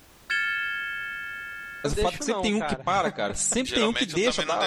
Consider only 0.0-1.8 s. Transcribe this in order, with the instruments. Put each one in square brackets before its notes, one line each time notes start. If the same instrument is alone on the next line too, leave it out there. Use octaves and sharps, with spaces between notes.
[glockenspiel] F6 G#6 A6 C#7 E7 G7